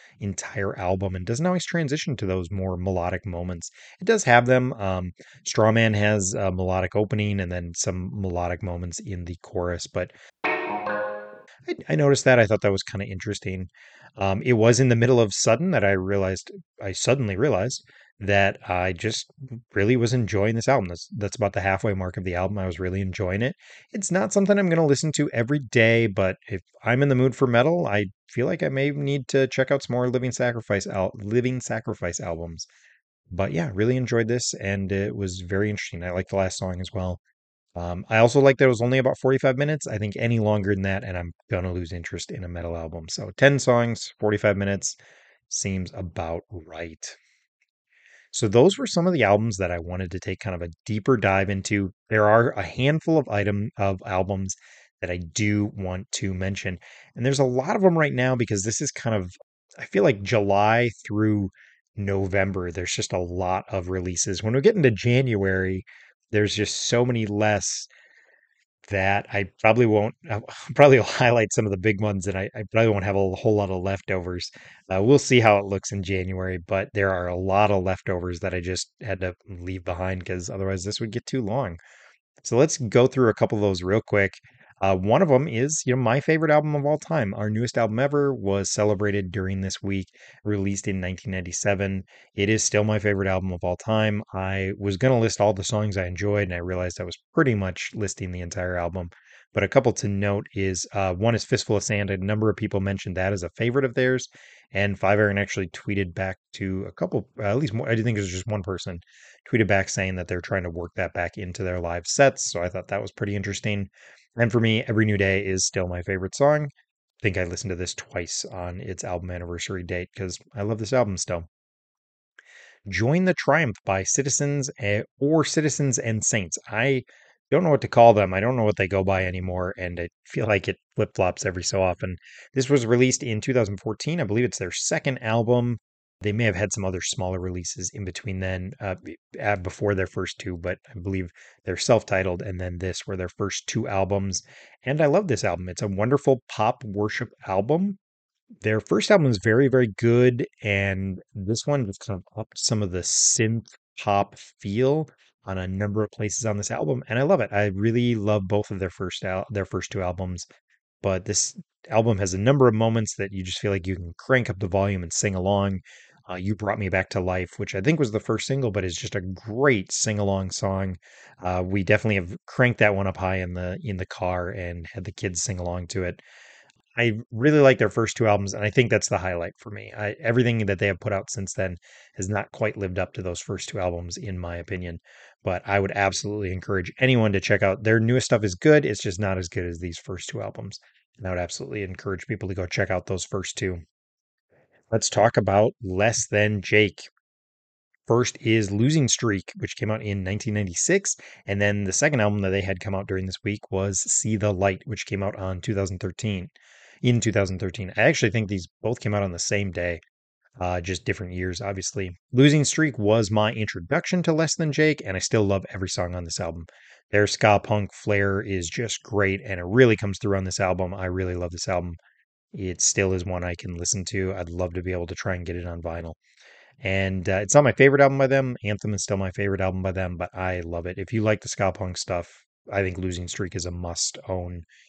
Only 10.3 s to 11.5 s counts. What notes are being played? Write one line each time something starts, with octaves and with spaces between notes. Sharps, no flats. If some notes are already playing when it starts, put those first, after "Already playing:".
D#4 F4 F#4 A4
G#2
G#3 C5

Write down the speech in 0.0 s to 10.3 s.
entire album and doesn't always transition to those more melodic moments. It does have them. Um, Strawman has a melodic opening and then some melodic moments in the chorus, but